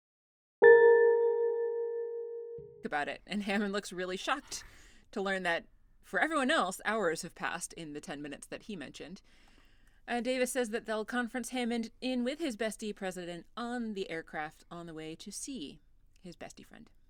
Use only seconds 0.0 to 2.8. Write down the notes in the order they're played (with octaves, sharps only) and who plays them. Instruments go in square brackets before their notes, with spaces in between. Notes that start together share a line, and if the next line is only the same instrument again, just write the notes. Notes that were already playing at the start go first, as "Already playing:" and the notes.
[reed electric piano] G#4 A#4 A6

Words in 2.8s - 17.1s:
about it. And Hammond looks really shocked to learn that for everyone else, hours have passed in the 10 minutes that he mentioned. Uh, Davis says that they'll conference Hammond in with his bestie president on the aircraft on the way to see his bestie friend.